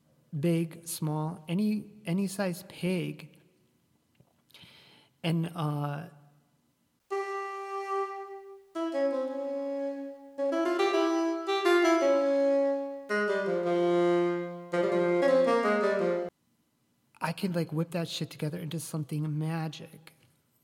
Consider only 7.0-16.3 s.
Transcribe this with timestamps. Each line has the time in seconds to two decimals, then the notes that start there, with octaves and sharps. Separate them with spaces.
7.12 G4
8.75 E4
8.94 C#4
9.12 C4
9.30 C#4
10.38 C#4
10.52 E4
10.65 F4
10.79 G4
10.93 E4
11.48 G4
11.65 F4
11.84 E4
12.02 C#4
13.10 G#3
13.28 G3
13.47 F3
13.65 F3
14.73 F3
14.83 G3
14.92 F3
15.22 C#4
15.28 C4
15.46 A#3
15.64 G#3
15.82 G3
16.00 F3